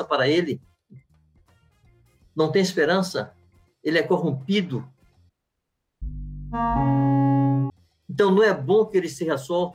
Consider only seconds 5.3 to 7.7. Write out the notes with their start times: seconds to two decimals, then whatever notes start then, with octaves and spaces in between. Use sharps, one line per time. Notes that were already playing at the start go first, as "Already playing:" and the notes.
6.02 G1
6.53 A#3
6.76 C3 C#4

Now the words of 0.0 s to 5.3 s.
para ele. Não tem esperança. Ele é corrompido,